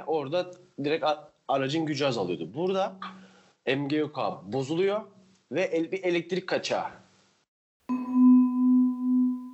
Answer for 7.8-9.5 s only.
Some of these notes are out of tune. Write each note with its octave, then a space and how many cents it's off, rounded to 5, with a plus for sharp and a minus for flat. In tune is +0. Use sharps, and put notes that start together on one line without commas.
B3 +30